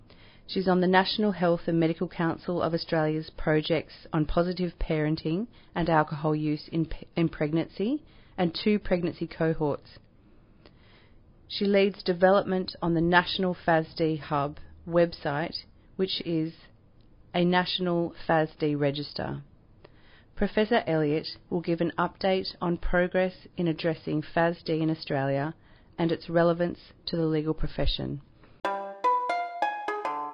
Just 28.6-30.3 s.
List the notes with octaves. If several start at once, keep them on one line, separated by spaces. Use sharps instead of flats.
G3
B4
F5
G#5
G#4
D3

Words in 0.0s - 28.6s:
She's on the National Health and Medical Council of Australia's projects on positive parenting and alcohol use in, in pregnancy and two pregnancy cohorts. She leads development on the National FASD Hub website, which is a national FASD register. Professor Elliott will give an update on progress in addressing FASD in Australia and its relevance to the legal profession.